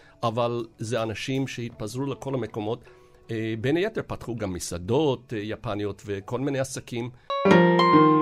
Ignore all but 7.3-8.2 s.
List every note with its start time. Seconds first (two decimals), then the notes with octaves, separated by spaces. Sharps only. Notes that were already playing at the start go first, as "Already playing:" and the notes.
Already playing: C#5
7.45 G3
7.51 F3 A#4
7.79 C6
7.93 D#3